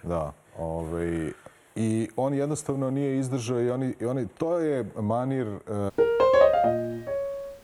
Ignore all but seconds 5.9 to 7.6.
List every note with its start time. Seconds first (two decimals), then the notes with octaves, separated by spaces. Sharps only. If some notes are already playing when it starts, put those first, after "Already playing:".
5.98 A#4
6.20 C5
6.33 C#5
6.41 D#5
6.53 F5
6.64 A#2 D#5
7.07 C#5